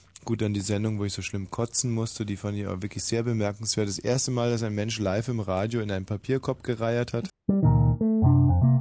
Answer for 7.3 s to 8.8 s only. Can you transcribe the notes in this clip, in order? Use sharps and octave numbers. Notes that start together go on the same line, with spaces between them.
G3
C#2 A#2 D#3
A3
F#2 C3 D4
F2
C3 A#3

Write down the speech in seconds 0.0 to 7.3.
Gut, dann die Sendung, wo ich so schlimm kotzen musste, die fand ich auch wirklich sehr bemerkenswert. Das erste Mal, dass ein Mensch live im Radio in einen Papierkorb gereiert hat.